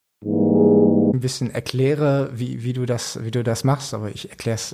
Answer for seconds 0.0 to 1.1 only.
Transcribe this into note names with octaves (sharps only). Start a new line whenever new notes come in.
G#2 E3 G3 A#3
G#4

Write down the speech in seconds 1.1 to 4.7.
ein bisschen erkläre, wie wie du das wie du das machst, aber ich erkläre es